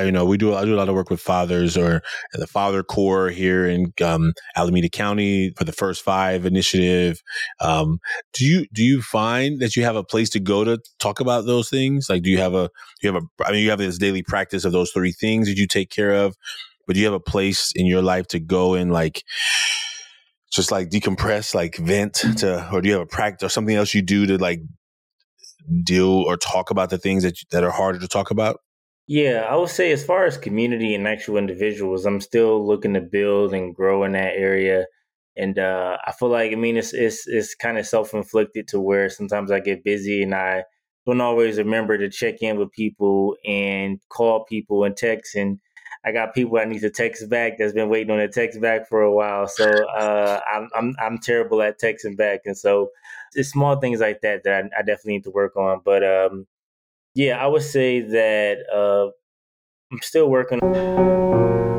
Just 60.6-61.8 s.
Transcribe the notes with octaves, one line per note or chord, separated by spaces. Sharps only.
F#3
F#3
A#2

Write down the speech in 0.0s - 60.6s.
you know, we do, I do a lot of work with fathers or the Father Corps here in, um, Alameda County for the first five initiative. Um, do you, do you find that you have a place to go to talk about those things? Like, do you have a, do you have a, I mean, you have this daily practice of those three things that you take care of, but do you have a place in your life to go and like, just like decompress, like vent to, or do you have a practice or something else you do to like deal or talk about the things that, that are harder to talk about? Yeah, I would say as far as community and actual individuals, I'm still looking to build and grow in that area. And uh, I feel like I mean it's it's it's kind of self inflicted to where sometimes I get busy and I don't always remember to check in with people and call people and text and I got people I need to text back that's been waiting on a text back for a while. So uh, I'm, I'm I'm terrible at texting back, and so it's small things like that that I, I definitely need to work on. But um, yeah, I would say that uh, I'm still working